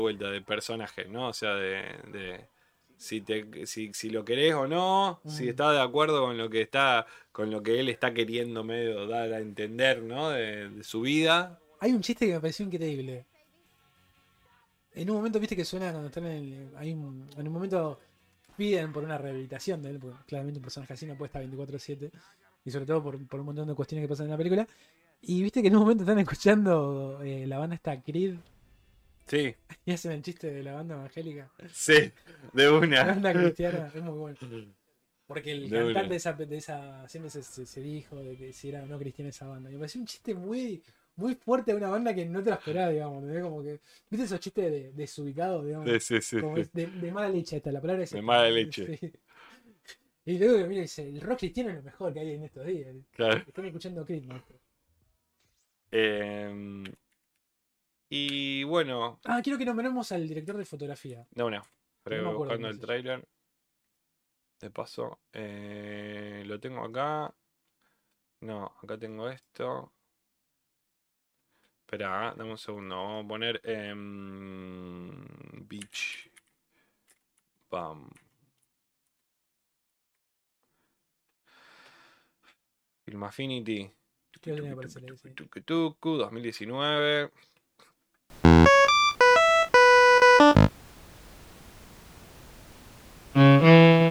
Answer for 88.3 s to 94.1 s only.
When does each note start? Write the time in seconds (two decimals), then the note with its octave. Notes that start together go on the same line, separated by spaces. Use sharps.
88.44 E2
88.66 C#5
88.88 D6
89.21 B4
89.36 E5
89.74 B4
90.21 B4
90.40 D4
90.55 G#1
93.35 C#3
93.63 E3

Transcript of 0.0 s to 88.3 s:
vuelta, de personajes, ¿no? O sea, de, de si, te, si, si lo querés o no, si Mm. estás de acuerdo con lo que está, con lo que él está queriendo medio dar a entender, ¿no? De, de su vida. Hay un chiste que me pareció increíble. En un momento, viste que suena cuando están en el. Hay un- en un momento piden por una rehabilitación de él, porque claramente un personaje así no puede estar 24-7. Y sobre todo por, por un montón de cuestiones que pasan en la película. Y viste que en un momento están escuchando eh, la banda esta Creed Sí, y hacen el chiste de la banda evangélica. sí, de La una. banda cristiana, es muy bueno. Porque el De cantante una. de esa, de esa siempre se, se- se dijo de que si era o no cristiana esa banda. Y me pareció un chiste muy, muy fuerte de una banda que no te la esperaba, digamos. Como que, ¿Viste esos chistes de desubicado, digamos? Sí, sí, sí. Como de, de mala leche esta, la palabra es De mala leche. Y luego mira y dice, el rock cristiano es lo mejor que hay en estos días. Claro. Están escuchando Creed. Eh, y bueno, Ah, quiero que nombremos al director de fotografía. no, no. Pero No buscando el trailer. De paso, eh, lo tengo acá. No, acá tengo esto. Espera, dame un segundo. Vamos a poner em, Beach. Bam. Film Affinity. Ahí, sí. Tucutucu, 2019.